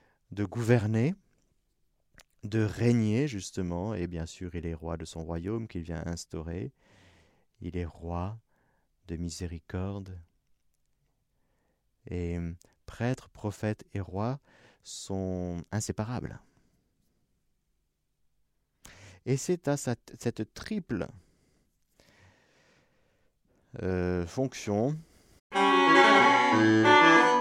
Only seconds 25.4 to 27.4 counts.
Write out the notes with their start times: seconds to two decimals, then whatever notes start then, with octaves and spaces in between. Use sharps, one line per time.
25.55 G3 C#4
25.72 F#3
25.87 E3
25.95 F#3
26.04 A3
26.12 G3
26.20 B2
26.52 A2
26.85 F#3 D4
27.01 E3
27.17 B3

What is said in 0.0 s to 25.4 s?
de gouverner, de régner justement, et bien sûr il est roi de son royaume qu'il vient instaurer. Il est roi de miséricorde. Et prêtre, prophète et roi sont inséparables. Et c'est à cette triple euh, fonction,